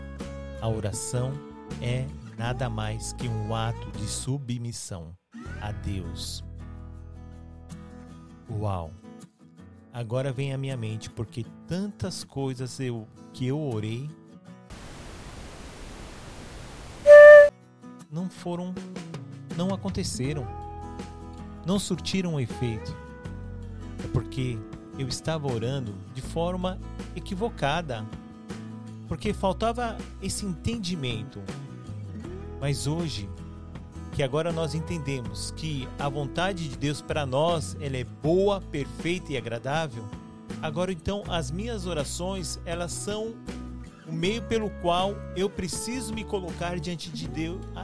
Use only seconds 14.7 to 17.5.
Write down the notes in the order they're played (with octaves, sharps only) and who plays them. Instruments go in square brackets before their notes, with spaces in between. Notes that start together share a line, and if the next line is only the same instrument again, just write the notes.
[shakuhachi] D5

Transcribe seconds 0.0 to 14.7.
A oração é nada mais que um ato de submissão a Deus. Uau! Agora vem à minha mente porque tantas coisas eu que eu orei